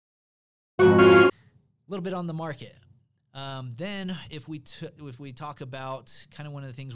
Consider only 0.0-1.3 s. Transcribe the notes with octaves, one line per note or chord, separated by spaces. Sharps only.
F2 G#2 F#4
C#4 F4